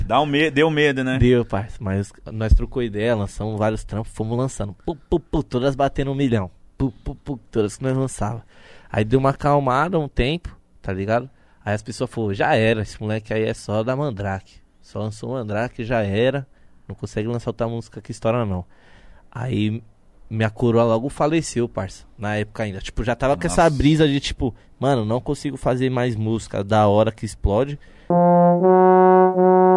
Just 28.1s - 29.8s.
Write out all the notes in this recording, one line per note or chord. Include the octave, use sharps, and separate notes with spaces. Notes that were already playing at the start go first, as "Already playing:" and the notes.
Already playing: F3
F#3
F#3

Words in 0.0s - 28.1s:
Dá um me deu medo, né? Deu, parça. Mas nós trocou ideia, lançamos vários trampos, fomos lançando. Pu, pu, pu, todas batendo um milhão. Pu, pu, pu, todas que nós lançava. Aí deu uma acalmada um tempo, tá ligado? Aí as pessoas falaram, já era, esse moleque aí é só da Mandrake. Só lançou Mandrake, já era. Não consegue lançar outra música que estoura, não. Aí minha coroa logo faleceu, parça. Na época ainda. Tipo, já tava com essa Nossa. brisa de tipo, mano, não consigo fazer mais música da hora que explode.